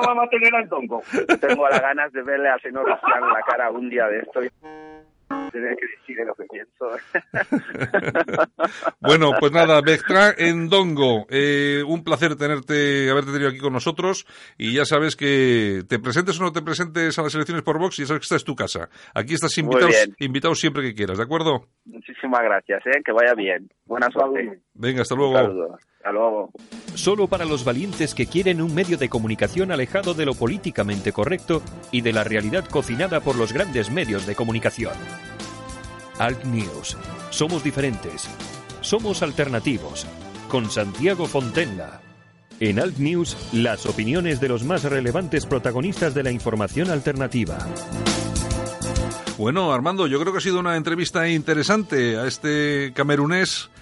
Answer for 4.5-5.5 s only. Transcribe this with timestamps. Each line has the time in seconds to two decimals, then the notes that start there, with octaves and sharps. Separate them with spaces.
4.64 D#3
5.31 D#3 C#4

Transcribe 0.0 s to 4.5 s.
vamos a tener al tongo? Tengo las ganas de verle al señor rufián la cara un día de esto y